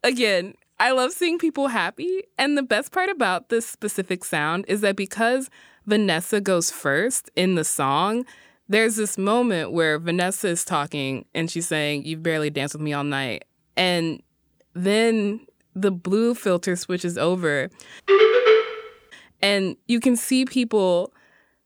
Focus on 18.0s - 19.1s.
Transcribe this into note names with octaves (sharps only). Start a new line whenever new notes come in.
G4
A4
B4
A4